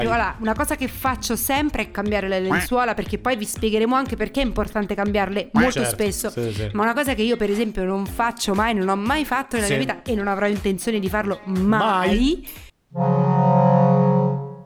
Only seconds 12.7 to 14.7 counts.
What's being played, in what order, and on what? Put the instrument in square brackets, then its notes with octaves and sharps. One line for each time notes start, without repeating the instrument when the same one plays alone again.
[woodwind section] C#3 F3 F#3